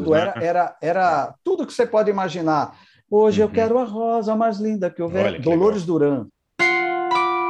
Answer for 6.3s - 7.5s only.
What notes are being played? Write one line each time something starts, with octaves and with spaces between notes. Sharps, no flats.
F4 F#5 C7
B5 D6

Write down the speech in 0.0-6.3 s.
tudo, né? era, era, era tudo que você pode imaginar. Hoje eu Uhum. quero a rosa mais linda que houver. Olha que Dolores Duran.